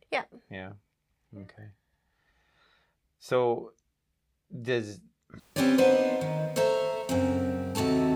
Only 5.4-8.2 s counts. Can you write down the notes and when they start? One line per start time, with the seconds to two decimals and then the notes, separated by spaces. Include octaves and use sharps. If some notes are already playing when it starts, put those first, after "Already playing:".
5.56 C4 C#4 G4 B4 C#5 D5
5.78 B3 D4 D#4 B4 C5
6.21 D#3
6.56 A4 C5 C#5 E5 A#5
7.09 F#2 C#3 C4
7.75 D#2 C3 F#4 A4 A5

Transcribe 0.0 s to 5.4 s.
Yeah. Yeah. Okay. So does